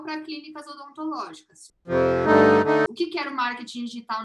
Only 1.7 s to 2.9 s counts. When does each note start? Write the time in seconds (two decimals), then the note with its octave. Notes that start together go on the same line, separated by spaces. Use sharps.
1.88 F2 C3 F3
2.25 G2 D3 A3 D#4
2.63 D3 A3 D#4